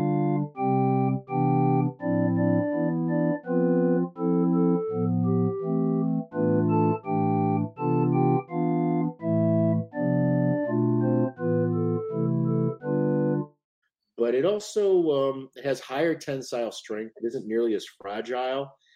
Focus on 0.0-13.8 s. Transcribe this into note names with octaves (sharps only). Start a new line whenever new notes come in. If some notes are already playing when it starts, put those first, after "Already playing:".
Already playing: D3 G3 D4 F4 F5
C3 G3 C4 G4 G5
C3 E3 B3 D4 G4 G5
A2 F3 C4 D4 E4 D5
D4 D5
E3 B3 E4
D4 D5
F3 B3 C4 F4 B4
F3 C4 E4 A4
A4
A2 F3 B3
G4
E3 A3 C4
A2 E3 A3 B3 D4 F4 B4
A4 A5
A2 E3 A3 D4 G4 G5
C3 E3 B3 D4 F4 A4 A5
G4 G5
E3 B3 D4 F4 F5
A2 E3 A3 E4 E5
C3 F3 B3 D4 D5
B2 A3 D4 F4
C4 C5
A2 E3 B3 F4 B4
A4
C3 E3 A3 E4
A4
D3 G3 B3 D4 F4 B4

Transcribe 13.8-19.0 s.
but it also um, has higher tensile strength. It isn't nearly as fragile,